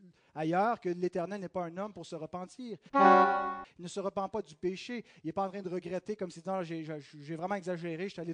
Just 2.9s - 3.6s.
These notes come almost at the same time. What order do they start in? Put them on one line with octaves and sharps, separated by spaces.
C#4 G3 F#4